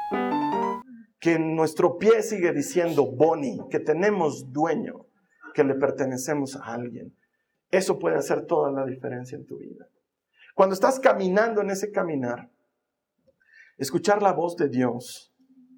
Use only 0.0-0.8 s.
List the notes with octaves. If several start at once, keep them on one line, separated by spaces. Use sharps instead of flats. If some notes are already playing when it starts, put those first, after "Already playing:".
Already playing: G#5
G3 B3
D3 A5
A5
G3 A#3 A#5
B5